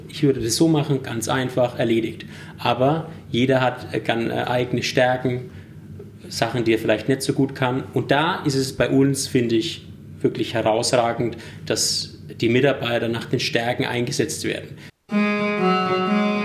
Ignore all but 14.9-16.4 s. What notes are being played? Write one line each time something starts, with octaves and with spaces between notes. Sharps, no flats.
G#3
F#3
G#3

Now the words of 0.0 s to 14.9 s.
Ich würde das so machen, ganz einfach, erledigt. Aber jeder hat kann, äh, eigene Stärken, Sachen, die er vielleicht nicht so gut kann. Und da ist es bei uns, finde ich, wirklich herausragend, dass die Mitarbeiter nach den Stärken eingesetzt werden.